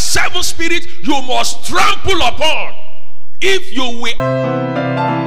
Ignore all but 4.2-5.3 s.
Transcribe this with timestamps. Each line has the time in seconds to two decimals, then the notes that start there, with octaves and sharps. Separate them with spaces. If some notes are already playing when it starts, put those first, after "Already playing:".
Already playing: C3 C5 E5
4.43 E3 B3
4.76 C3 D5 F5
4.97 F5 A5
5.08 E3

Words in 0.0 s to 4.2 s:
seven spirits you must trample upon if you will